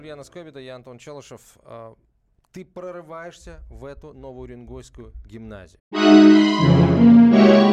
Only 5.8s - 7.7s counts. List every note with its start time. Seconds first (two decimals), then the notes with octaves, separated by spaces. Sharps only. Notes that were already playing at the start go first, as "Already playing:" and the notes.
5.91 G#3 D#4 F#4 E5 D#6 F#6
6.28 B5 C6
6.57 F2 C#3 E3
6.95 A#3
7.29 G#3 E4 F#4 G4 C#5 C#6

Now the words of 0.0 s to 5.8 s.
Ульяна Скобида, я Антон Челышев. Ты прорываешься в эту новую Уренгойскую гимназию.